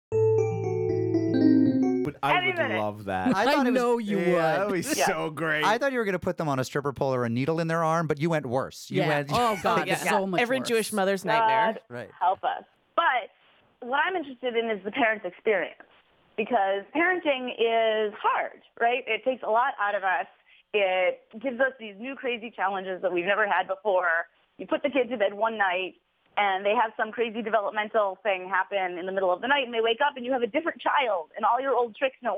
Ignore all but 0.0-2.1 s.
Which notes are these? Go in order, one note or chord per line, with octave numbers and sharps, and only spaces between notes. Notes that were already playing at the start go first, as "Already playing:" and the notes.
A2 A4
G4
E3
F#4
A2 E4
E4
E3
C4
D#4
B2 C4
F#4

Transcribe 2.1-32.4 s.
would, I would love that. I I, thought was- know you yeah, would. that would be so great. I thought you were going to put them on a stripper pole or a needle in their arm, but you went worse. You yeah. went. oh God, Yeah. so much. Every worse. Jewish mother's nightmare. God Right. help us. But what I'm interested in is the parent's experience because parenting is hard, right? It takes a lot out of us. It gives us these new crazy challenges that we've never had before. You put the kid to bed one night and they have some crazy developmental thing happen in the middle of the night and they wake up and you have a different child and all your old tricks don't